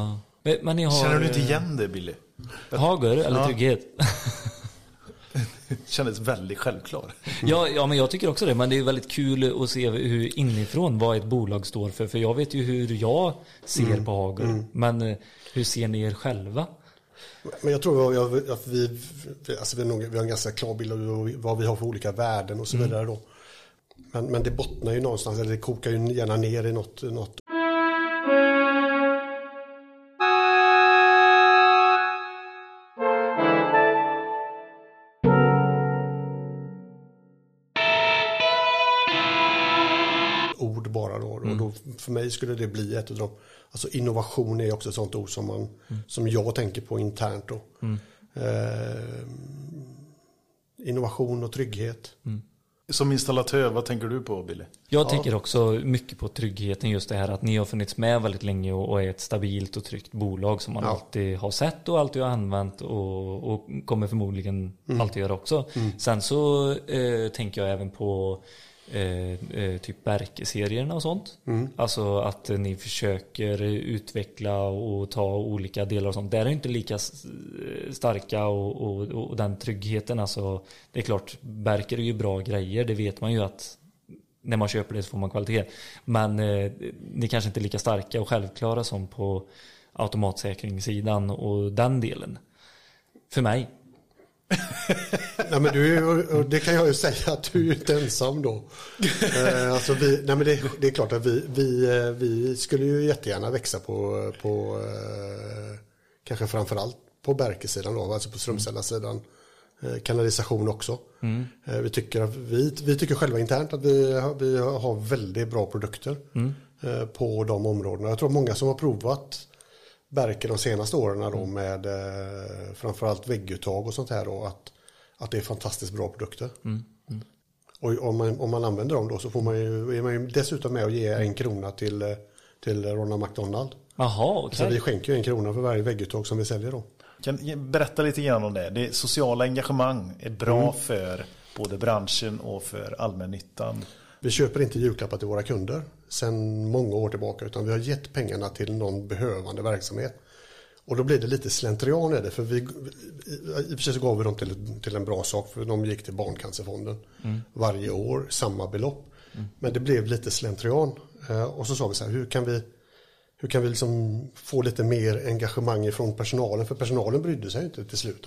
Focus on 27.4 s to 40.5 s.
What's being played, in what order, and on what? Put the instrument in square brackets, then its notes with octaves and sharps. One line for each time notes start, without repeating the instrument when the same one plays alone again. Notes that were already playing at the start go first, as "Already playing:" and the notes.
[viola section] E4
C#4
[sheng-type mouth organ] F#4 G#5 D#6 E6
[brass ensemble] A#3 A4 C5
D3 E3 G#3 D4 E4
A4 D5 E5 A5
[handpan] C#3 F#3 B3 C#4 A4 A#4
[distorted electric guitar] A4 A#4 [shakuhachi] E5
[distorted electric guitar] B4
[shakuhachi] E4 [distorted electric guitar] F4 B4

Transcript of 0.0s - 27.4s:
Ja. Men, men ni har... Känner du inte eh, igen det Billy? Hager eller Ja. trygghet? Det kändes väldigt självklar. ja, ja, men jag tycker också det. Men det är väldigt kul att se hur inifrån vad ett bolag står för. För jag vet ju hur jag ser på Hager. Men eh, hur ser ni er själva? Men jag tror att vi, alltså vi, har nog, vi har en ganska klar bild av vad vi har för olika värden och så vidare. Då. Men, men det bottnar ju någonstans, eller det kokar ju gärna ner i något, något